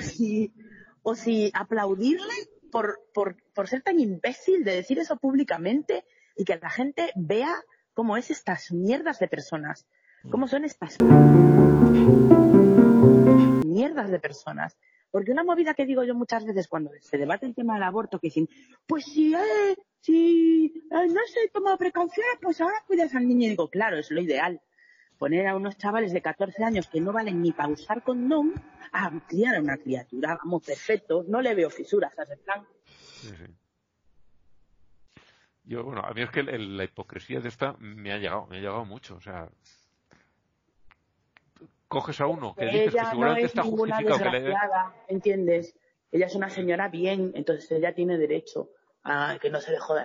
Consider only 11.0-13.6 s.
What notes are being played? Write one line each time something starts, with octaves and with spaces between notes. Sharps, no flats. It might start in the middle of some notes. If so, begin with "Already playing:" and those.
Already playing: D2 F3 A#3
D3
F3
D2
A#3
C3
E4
G3
A#3
C3
C4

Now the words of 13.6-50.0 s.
mierdas de personas. Porque una movida que digo yo muchas veces cuando se debate el tema del aborto, que dicen, pues si, eh, si eh, no se toma precauciones, pues ahora cuidas al niño. Y digo, claro, es lo ideal. Poner a unos chavales de 14 años que no valen ni para usar condón a criar a una criatura, vamos, perfecto, no le veo fisuras a ese plan. Yo, bueno, a mí es que la hipocresía de esta me ha llegado, me ha llegado mucho, o sea, coges a uno que dices que seguramente está justificado que le... ¿entiendes? Ella es una señora bien, entonces ella tiene derecho a que no se le joda